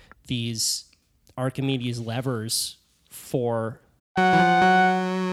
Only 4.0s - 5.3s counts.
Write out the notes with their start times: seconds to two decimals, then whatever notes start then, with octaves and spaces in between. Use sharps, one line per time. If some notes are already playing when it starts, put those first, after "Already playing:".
4.17 F#3 F#5
4.33 E3
4.39 F3
4.62 F#3